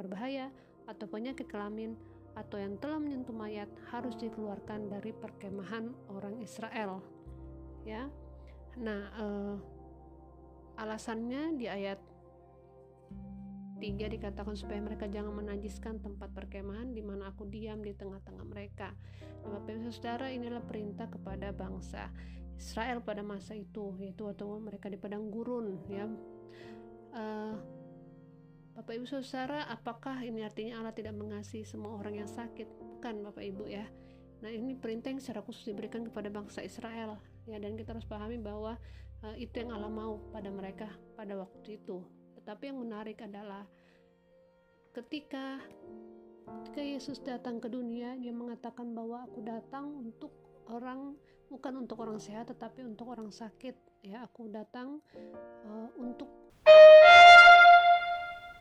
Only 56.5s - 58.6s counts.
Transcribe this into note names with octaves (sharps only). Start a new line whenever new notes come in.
D#5
F5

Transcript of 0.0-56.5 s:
berbahaya atau penyakit kelamin atau yang telah menyentuh mayat harus dikeluarkan dari perkemahan orang Israel. Ya. Nah, eh, alasannya di ayat 3 dikatakan supaya mereka jangan menajiskan tempat perkemahan di mana aku diam di tengah-tengah mereka. Nah, Bapak Saudara, inilah perintah kepada bangsa Israel pada masa itu, yaitu waktu mereka di padang gurun, ya. Uh, Bapak Ibu Saudara, apakah ini artinya Allah tidak mengasihi semua orang yang sakit? Bukan, Bapak Ibu ya. Nah, ini perintah yang secara khusus diberikan kepada bangsa Israel, ya, dan kita harus pahami bahwa uh, itu yang Allah mau pada mereka pada waktu itu tapi yang menarik adalah ketika ketika Yesus datang ke dunia, dia mengatakan bahwa aku datang untuk orang bukan untuk orang sehat tetapi untuk orang sakit ya. Aku datang uh, untuk